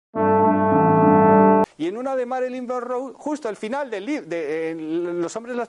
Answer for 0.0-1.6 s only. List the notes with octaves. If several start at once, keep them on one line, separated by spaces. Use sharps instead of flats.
G2 A3
G2 A3
A1
G2
G3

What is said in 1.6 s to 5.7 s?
Y en una de Marilyn Monroe, justo al final del libro, de, los hombres las